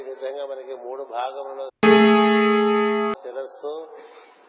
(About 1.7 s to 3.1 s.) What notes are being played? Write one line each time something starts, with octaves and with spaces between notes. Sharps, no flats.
A3 G#4